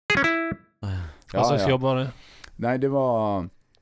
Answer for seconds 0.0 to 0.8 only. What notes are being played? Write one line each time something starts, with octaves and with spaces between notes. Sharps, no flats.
G#4
C#4
E4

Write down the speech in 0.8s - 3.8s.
Ja. Hva slags jobb var det? Nei, det var